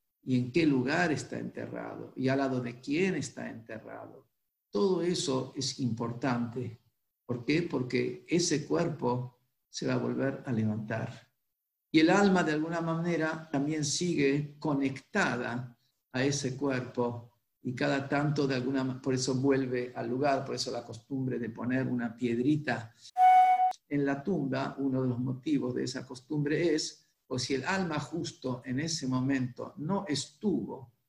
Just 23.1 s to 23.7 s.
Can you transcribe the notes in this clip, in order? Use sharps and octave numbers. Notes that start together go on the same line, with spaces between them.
F#5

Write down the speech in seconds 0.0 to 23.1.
y en qué lugar está enterrado y al lado de quién está enterrado. Todo eso es importante. ¿Por qué? Porque ese cuerpo se va a volver a levantar. Y el alma de alguna manera también sigue conectada a ese cuerpo y cada tanto de alguna por eso vuelve al lugar, por eso la costumbre de poner una piedrita